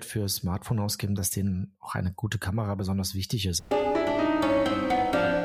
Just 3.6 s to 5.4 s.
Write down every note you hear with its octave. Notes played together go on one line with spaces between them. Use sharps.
D4 G#4
E4
D4
D#4
C#4
C4
B3
F3 D4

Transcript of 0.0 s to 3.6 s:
für Smartphone ausgeben, dass denen auch eine gute Kamera besonders wichtig ist.